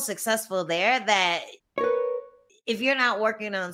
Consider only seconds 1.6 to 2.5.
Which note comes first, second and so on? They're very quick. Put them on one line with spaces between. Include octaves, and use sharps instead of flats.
C#5 A#4 B4